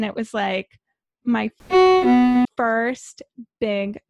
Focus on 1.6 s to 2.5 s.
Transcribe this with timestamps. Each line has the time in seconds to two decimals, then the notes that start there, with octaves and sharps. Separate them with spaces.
1.71 F#4
2.06 B3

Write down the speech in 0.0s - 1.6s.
it was like my